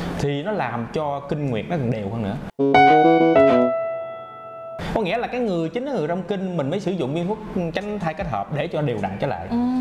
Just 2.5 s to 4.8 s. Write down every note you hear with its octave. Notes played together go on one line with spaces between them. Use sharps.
C#3
C#3 F#5
D#3
E3
E3
C#3 E5
B2 E5